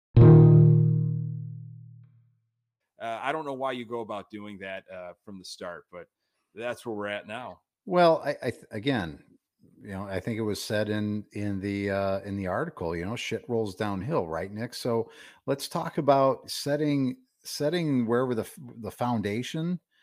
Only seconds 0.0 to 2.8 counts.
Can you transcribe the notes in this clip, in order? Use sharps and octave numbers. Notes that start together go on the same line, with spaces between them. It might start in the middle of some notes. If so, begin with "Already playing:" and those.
A#2 D#3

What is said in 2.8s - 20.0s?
Uh, I don't know why you go about doing that uh, from the start, but that's where we're at now. Well, I, I again, you know, I think it was said in in the uh, in the article. You know, shit rolls downhill, right, Nick? So let's talk about setting setting wherever the the foundation,